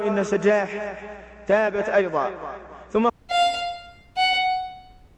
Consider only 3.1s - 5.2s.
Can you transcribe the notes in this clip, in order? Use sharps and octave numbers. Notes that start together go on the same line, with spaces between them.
F5
F#5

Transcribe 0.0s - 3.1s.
إن سجاح تابت أيضا. ثم